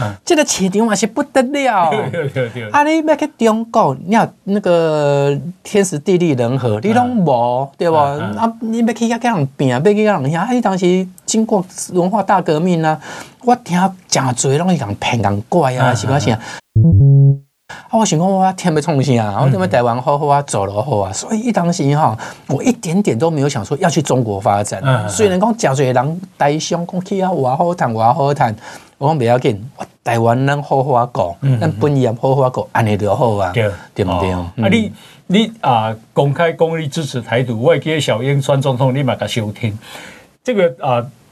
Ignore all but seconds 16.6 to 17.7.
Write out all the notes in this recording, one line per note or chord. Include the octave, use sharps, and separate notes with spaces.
A2
E3
G2
C#3